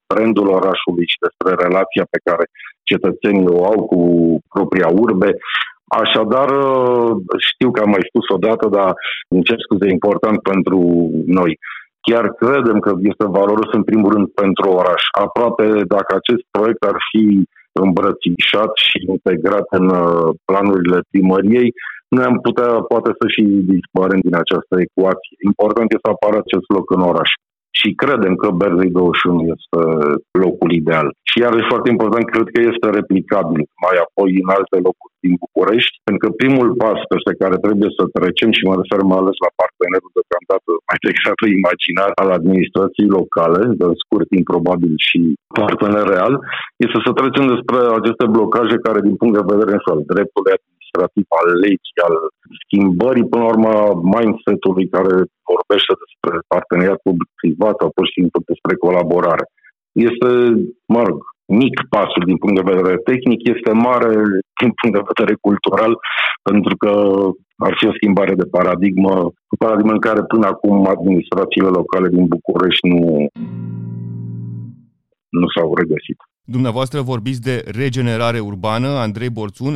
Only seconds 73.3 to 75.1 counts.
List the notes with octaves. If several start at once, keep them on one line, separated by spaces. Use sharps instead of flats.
A#2 C#3 F3 G3 A#3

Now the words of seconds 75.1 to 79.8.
nu s-au regăsit. Dumneavoastră vorbiți de regenerare urbană, Andrei Borțun.